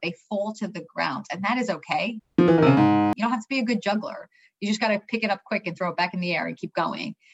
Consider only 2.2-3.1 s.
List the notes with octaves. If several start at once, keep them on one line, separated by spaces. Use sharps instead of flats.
F3
E3
D#3
C3
C#3
G#2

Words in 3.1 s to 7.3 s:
You don't have to be a good juggler. You just got to pick it up quick and throw it back in the air and keep going.